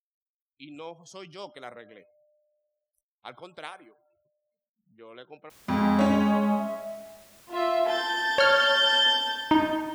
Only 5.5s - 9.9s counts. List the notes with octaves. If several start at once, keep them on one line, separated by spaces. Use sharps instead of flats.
F2 G#3
C#4 C#5
E5
F4 E5
A5 G6 A6
C#5 F6
D#4